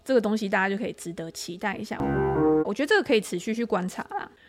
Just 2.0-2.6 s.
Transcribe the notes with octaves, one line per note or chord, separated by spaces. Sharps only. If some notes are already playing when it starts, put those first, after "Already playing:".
Already playing: C#2
G3
D#3 A#4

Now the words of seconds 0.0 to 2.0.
这个东西大家就可以值得期待一下。